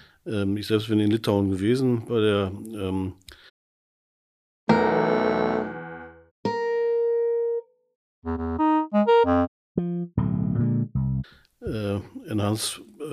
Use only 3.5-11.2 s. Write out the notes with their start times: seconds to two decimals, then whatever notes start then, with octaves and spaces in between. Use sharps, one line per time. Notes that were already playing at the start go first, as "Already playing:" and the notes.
4.69 B1 E2 A3 A#4
6.45 A#4
8.25 E2
8.37 E2
8.59 D#4
8.93 G#3
9.07 A#4
9.25 F2
9.77 F3
10.17 D1 B1 A2
10.58 A#2 D3 G#3
10.95 C2